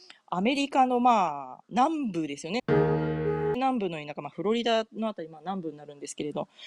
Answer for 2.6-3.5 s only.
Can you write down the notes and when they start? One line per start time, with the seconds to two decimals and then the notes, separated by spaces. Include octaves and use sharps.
2.68 D#2 D#3 G#4
2.97 A#4
3.24 G#4